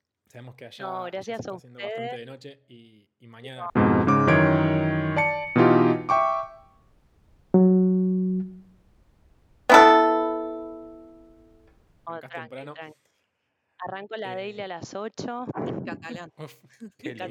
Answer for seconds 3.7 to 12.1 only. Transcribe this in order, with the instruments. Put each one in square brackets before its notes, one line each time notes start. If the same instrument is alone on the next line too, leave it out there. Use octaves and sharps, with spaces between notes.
[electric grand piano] F2 G#2 B2
G#2 C#3 D6
F#2 D#3 E3 C#5 G#6 D7
D5 A5 C#7
B2 E3 D#4 F4 G4
E5 G5 C#6 D6
[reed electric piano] F#3
[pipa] B3 E4 A4